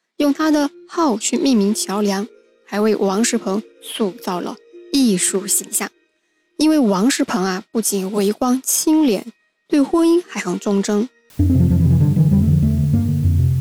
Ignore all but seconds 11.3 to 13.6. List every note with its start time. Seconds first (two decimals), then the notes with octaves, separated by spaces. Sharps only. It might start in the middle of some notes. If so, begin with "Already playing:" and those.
11.39 F2 D4
11.50 C4
11.55 C3 F3
11.70 F2 F3
11.80 E3
11.85 C3
11.91 E3
12.00 G2 D3
12.16 D3 E3
12.31 F2 G3
12.41 A3
12.47 D3 F3
12.62 E2 A3
12.77 D3
12.93 G2 A#3
13.08 D3
13.24 F2
13.39 C3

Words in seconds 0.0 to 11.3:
用他的号去命名桥梁，还为王世鹏塑造了艺术形象。因为王世鹏啊，不仅为官清廉。对婚姻还很忠贞，